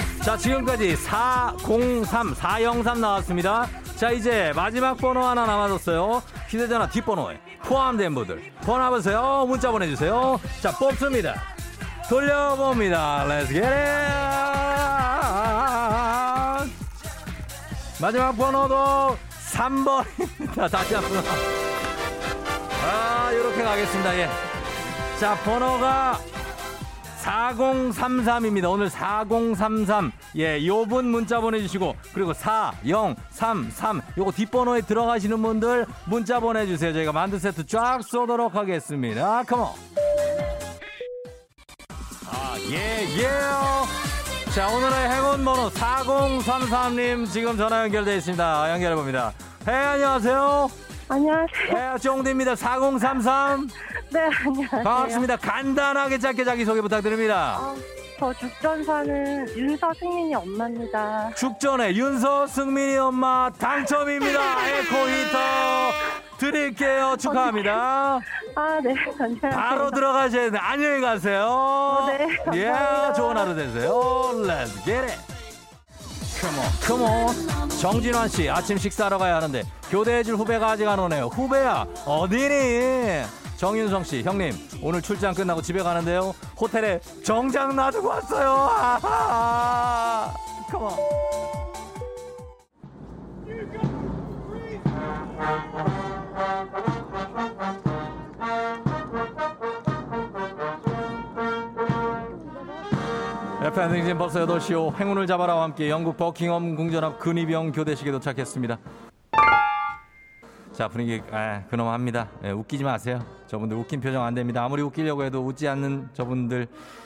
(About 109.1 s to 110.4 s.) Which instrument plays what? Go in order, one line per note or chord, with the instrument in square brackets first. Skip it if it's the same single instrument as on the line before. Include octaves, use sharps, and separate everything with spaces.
[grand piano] A5
D6
C7
F6
G#5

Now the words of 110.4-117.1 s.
자, 분위기, 아, 그놈 합니다. 예, 웃기지 마세요. 저분들 웃긴 표정 안 됩니다. 아무리 웃기려고 해도 웃지 않는 저분들.